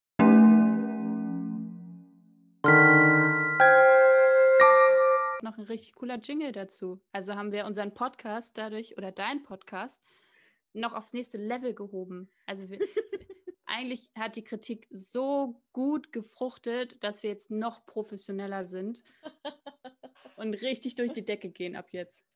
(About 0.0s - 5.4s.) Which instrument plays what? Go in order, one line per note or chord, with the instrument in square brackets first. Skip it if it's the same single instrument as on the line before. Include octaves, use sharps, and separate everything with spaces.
[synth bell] F3 A3 C#4
[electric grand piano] D3 D#3 [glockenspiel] C6 F6 B6
[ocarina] C5 [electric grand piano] G5 G#6 [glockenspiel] F6
[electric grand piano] A5 D6 A#6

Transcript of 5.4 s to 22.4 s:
noch ein richtig cooler Jingle dazu. Also haben wir unseren Podcast dadurch oder deinen Podcast noch aufs nächste Level gehoben. Also wir, eigentlich hat die Kritik so gut gefruchtet, dass wir jetzt noch professioneller sind und richtig durch die Decke gehen ab jetzt.